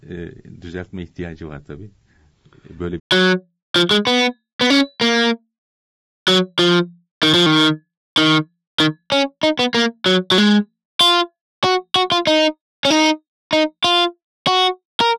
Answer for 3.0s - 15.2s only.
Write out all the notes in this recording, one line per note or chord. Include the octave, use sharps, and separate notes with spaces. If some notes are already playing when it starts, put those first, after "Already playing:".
F#3
F3
G#3
B3
B3
C#4
A#3
F#3
F3
D#3
F3
D#3
D#3
D#3
C#4
D#4
B3
A#3
F#3
F#3
G#3
F4
F#4
F#4
F4
D#4
C#4
D#4
D#4
F4
F#4
A#4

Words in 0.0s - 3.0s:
e, düzeltme ihtiyacı var tabii. Böyle